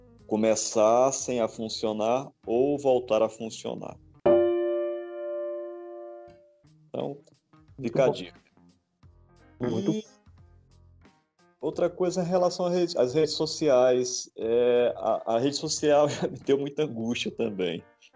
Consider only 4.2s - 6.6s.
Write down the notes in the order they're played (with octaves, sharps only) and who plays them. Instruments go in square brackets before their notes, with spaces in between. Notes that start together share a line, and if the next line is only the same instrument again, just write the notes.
[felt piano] F4 D5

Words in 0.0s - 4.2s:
começassem a funcionar ou voltar a funcionar.